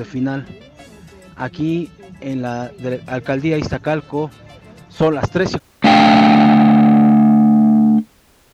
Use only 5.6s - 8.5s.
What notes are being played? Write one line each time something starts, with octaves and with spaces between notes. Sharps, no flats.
A3 D4 F5 G5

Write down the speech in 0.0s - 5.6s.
de final. Aquí en la de- alcaldía Iztacalco son las 3 y